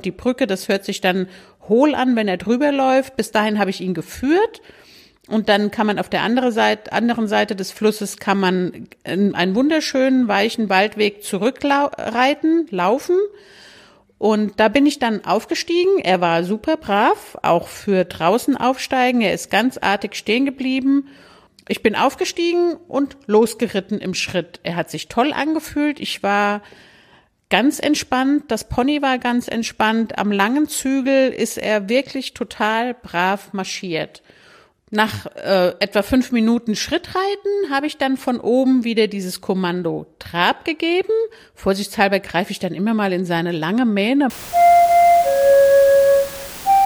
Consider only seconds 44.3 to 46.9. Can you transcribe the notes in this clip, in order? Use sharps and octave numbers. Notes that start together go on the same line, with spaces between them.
F5
F5
C#5
G5